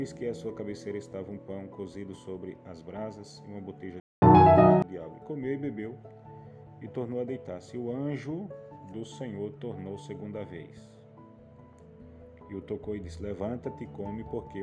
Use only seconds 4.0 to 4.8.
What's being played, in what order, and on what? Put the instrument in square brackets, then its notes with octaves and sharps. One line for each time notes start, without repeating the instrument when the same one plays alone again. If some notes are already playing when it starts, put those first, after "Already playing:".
[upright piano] F#2 D#3 F#3 A5
G#5
E5
D#3 F#3 D#5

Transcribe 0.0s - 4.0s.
eis que à sua cabeceira estava um pão cozido sobre as brasas e uma boteja